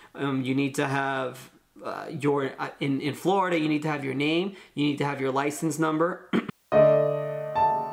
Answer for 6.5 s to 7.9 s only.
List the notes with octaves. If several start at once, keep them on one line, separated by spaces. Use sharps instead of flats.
D3 A3 D4 D#5
A5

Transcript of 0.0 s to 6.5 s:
Um, you need to have uh, your uh, in in Florida. You need to have your name. You need to have your license number